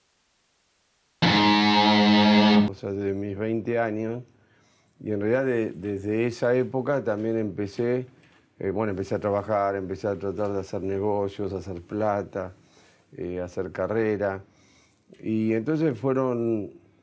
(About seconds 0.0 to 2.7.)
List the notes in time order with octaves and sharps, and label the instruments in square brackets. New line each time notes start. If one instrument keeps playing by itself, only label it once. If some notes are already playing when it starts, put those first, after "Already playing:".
[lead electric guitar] F2 G#2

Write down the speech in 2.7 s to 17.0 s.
O sea, desde mis 20 años y en realidad desde esa época también empecé, eh, bueno, empecé a trabajar, empecé a tratar de hacer negocios, hacer plata, eh, hacer carrera. Y entonces fueron